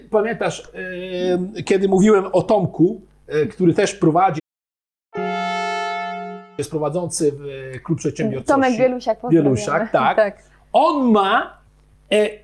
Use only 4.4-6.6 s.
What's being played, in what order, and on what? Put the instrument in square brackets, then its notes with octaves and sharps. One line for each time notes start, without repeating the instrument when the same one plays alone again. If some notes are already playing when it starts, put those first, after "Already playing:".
[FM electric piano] F#3 G#4 [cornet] A4 [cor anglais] F5